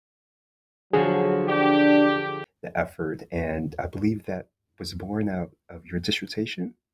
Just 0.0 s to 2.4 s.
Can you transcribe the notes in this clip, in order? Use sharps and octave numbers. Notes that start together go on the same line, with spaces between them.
D3 F3 F#3 F#4 G#4
D4 G4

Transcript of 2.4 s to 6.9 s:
the effort. And I believe that was born out of your dissertation.